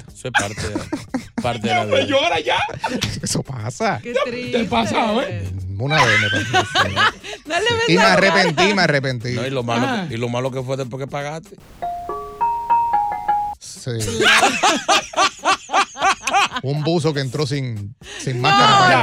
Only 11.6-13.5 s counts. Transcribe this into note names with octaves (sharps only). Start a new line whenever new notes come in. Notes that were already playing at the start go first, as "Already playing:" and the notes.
F5
G#4
A#5
A#5
G#5
F#5
G#5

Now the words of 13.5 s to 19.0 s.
Sí. Un buzo que entró sin, sin máscara.